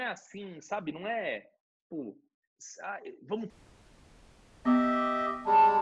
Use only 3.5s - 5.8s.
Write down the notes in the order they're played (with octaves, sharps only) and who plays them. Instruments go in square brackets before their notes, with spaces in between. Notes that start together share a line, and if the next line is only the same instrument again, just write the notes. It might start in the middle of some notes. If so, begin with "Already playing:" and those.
[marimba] B3 [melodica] G4 D#5 E5
[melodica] G3 G#3 [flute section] A5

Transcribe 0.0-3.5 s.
é assim, sabe? Não é tipo, vamos